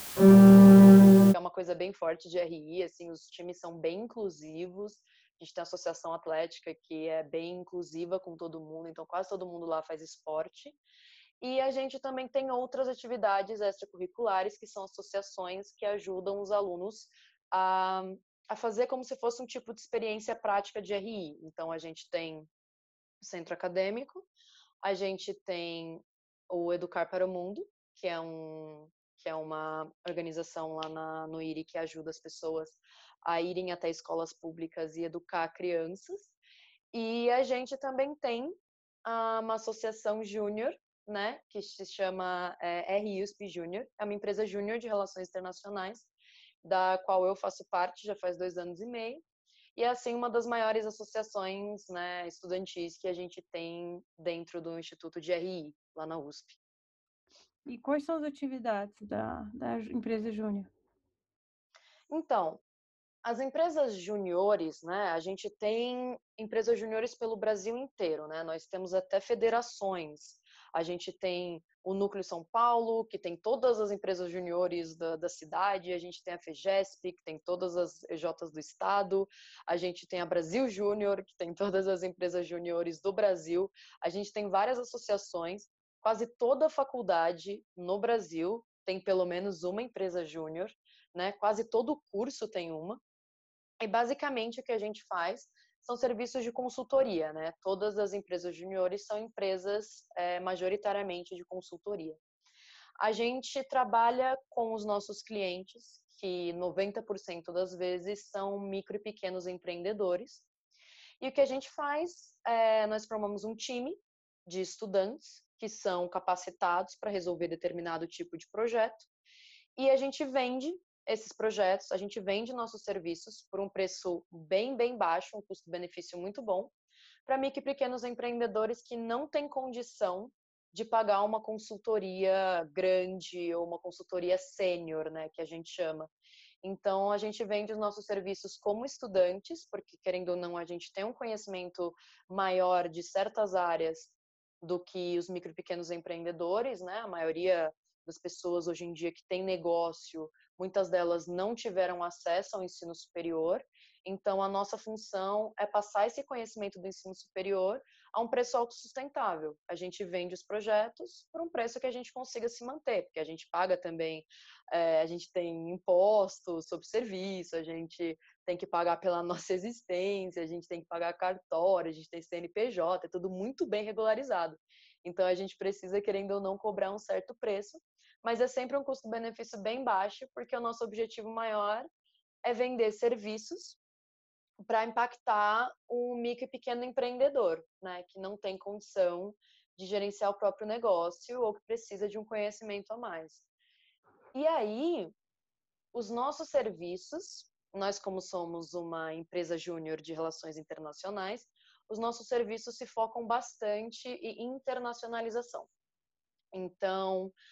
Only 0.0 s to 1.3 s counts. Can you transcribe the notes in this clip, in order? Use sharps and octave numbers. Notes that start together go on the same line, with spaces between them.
A#2 G3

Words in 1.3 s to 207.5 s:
é uma coisa bem forte de RI, assim, os times são bem inclusivos. A gente tem a associação atlética que é bem inclusiva com todo mundo, então quase todo mundo lá faz esporte. E a gente também tem outras atividades extracurriculares, que são associações que ajudam os alunos a, a fazer como se fosse um tipo de experiência prática de RI. Então, a gente tem o centro acadêmico, a gente tem o Educar para o Mundo, que é um que é uma organização lá na, no IRI que ajuda as pessoas a irem até escolas públicas e educar crianças. E a gente também tem ah, uma associação júnior, né, que se chama é, RUSP Júnior, é uma empresa júnior de relações internacionais, da qual eu faço parte já faz dois anos e meio, e é assim uma das maiores associações né, estudantis que a gente tem dentro do Instituto de RI, lá na USP. E quais são as atividades da, da empresa júnior? Então, as empresas juniores, né? A gente tem empresas juniores pelo Brasil inteiro, né? Nós temos até federações. A gente tem o Núcleo São Paulo, que tem todas as empresas juniores da, da cidade. A gente tem a FEGESP, que tem todas as EJs do estado. A gente tem a Brasil Júnior, que tem todas as empresas juniores do Brasil. A gente tem várias associações quase toda faculdade no Brasil tem pelo menos uma empresa júnior, né? Quase todo curso tem uma. E basicamente o que a gente faz são serviços de consultoria, né? Todas as empresas juniores são empresas é, majoritariamente de consultoria. A gente trabalha com os nossos clientes, que 90% das vezes são micro e pequenos empreendedores. E o que a gente faz é, nós formamos um time de estudantes que são capacitados para resolver determinado tipo de projeto e a gente vende esses projetos, a gente vende nossos serviços por um preço bem, bem baixo, um custo-benefício muito bom, para micro e pequenos empreendedores que não têm condição de pagar uma consultoria grande ou uma consultoria sênior, né, que a gente chama. Então, a gente vende os nossos serviços como estudantes, porque, querendo ou não, a gente tem um conhecimento maior de certas áreas do que os micro e pequenos empreendedores, né? A maioria das pessoas hoje em dia que tem negócio, muitas delas não tiveram acesso ao ensino superior. Então, a nossa função é passar esse conhecimento do ensino superior a um preço autossustentável. A gente vende os projetos por um preço que a gente consiga se manter, porque a gente paga também, é, a gente tem impostos sobre serviço, a gente tem que pagar pela nossa existência, a gente tem que pagar cartório, a gente tem CNPJ, é tudo muito bem regularizado. Então, a gente precisa, querendo ou não, cobrar um certo preço, mas é sempre um custo-benefício bem baixo, porque o nosso objetivo maior é vender serviços para impactar o micro e pequeno empreendedor, né, que não tem condição de gerenciar o próprio negócio ou que precisa de um conhecimento a mais. E aí, os nossos serviços, nós como somos uma empresa júnior de relações internacionais, os nossos serviços se focam bastante em internacionalização. Então,